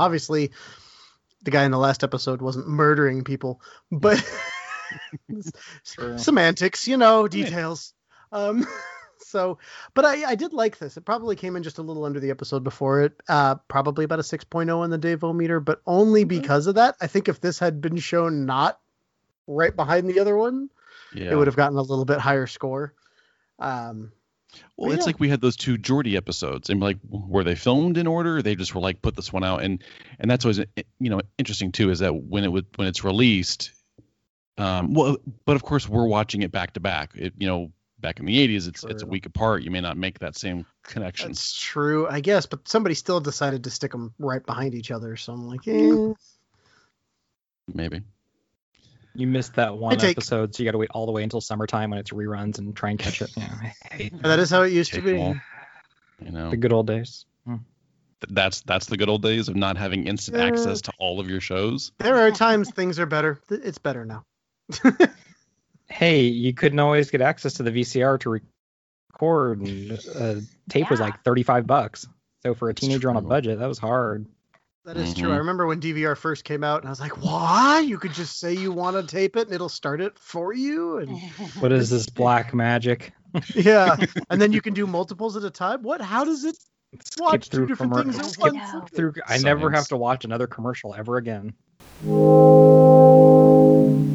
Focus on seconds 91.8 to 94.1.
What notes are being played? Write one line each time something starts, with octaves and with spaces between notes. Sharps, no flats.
D#3 G#3 C4
D3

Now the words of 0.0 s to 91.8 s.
Obviously, the guy in the last episode wasn't murdering people, but semantics, you know, details. Um, so, but I, I did like this. It probably came in just a little under the episode before it, uh, probably about a 6.0 on the Davo meter, but only because of that. I think if this had been shown not right behind the other one, Yeah. it would have gotten a little bit higher score. Um, Well, it's yeah. like we had those two Geordi episodes, and like, were they filmed in order? They just were like, put this one out, and and that's always you know interesting too, is that when it would when it's released, um, well, but of course we're watching it back to back. It you know back in the '80s, it's it's a week apart. You may not make that same connection. that's true, I guess, but somebody still decided to stick them right behind each other. So I'm like, eh. Maybe. You missed that one take- episode, so you got to wait all the way until summertime when it's reruns and try and catch it. Yeah, that is how it used to be. all. You know, the good old days. Th- that's that's the good old days of not having instant Uh, access to all of your shows. There are times things are better. It's better now. Hey, you couldn't always get access to the VCR to record, and uh, tape was like thirty-five bucks. So for a That's teenager on a budget, that was hard. That is true. Mhm. I remember when DVR first came out, and I was like, "Why? You could just say you want to tape it, and it'll start it for you." And What is this black magic? yeah, and then you can do multiples at a time. What? How does it watch Skip two through different commer- things at once? No. through. I never have to watch another commercial ever again.